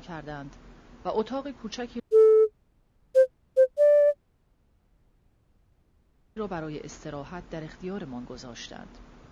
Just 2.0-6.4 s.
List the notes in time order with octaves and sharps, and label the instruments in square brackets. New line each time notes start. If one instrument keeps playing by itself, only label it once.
[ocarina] A4
C5
C5
D5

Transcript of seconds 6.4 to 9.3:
را برای استراحت در اختیارمان گذاشتند.